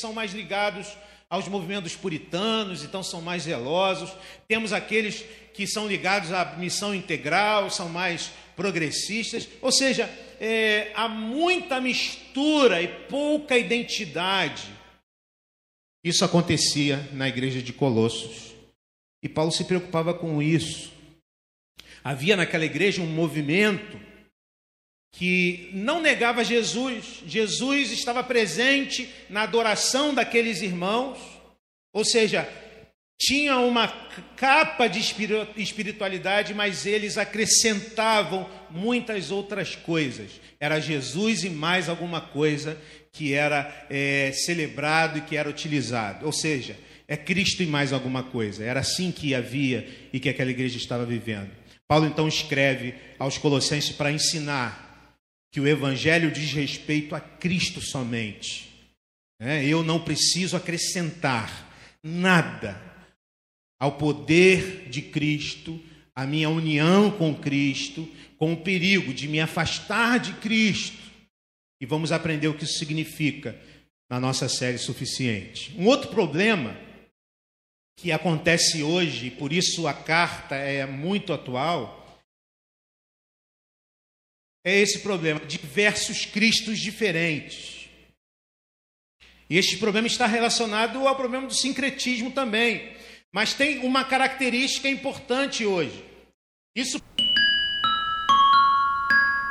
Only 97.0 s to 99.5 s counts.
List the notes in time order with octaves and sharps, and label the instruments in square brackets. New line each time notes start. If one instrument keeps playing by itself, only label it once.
[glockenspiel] F#7
G#6
E6
C#6
F6
G#6